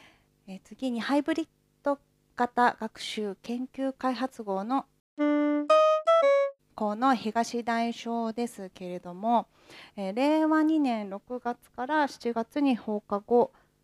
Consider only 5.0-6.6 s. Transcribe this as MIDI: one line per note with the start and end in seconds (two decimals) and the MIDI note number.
5.19 5.60 62
5.70 5.96 75
6.07 6.21 76
6.22 6.45 73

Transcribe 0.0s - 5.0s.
え次にハイブリッド型学習研究開発号の